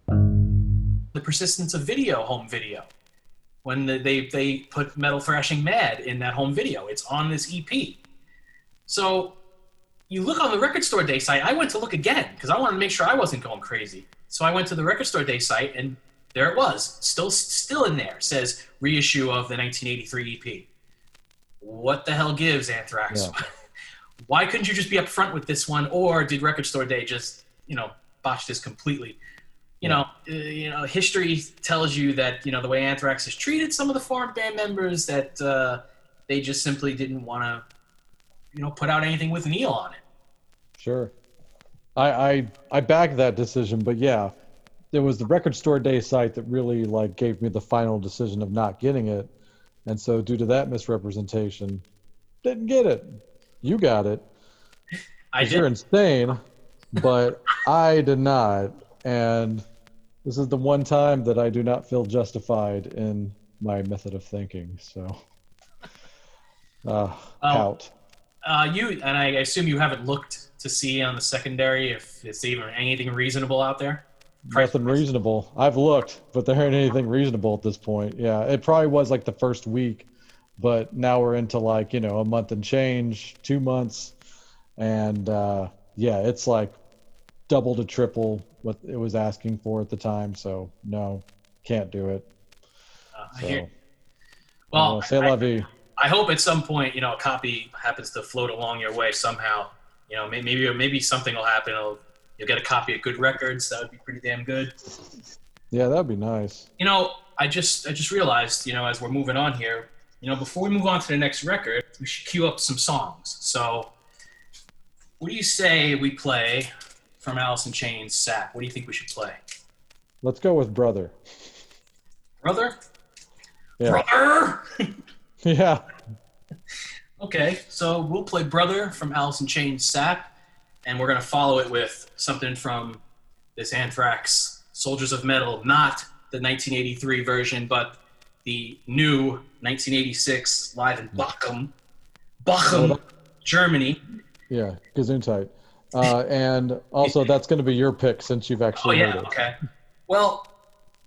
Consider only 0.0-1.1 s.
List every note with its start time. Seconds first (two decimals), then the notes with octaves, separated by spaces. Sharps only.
0.08 G1 G#2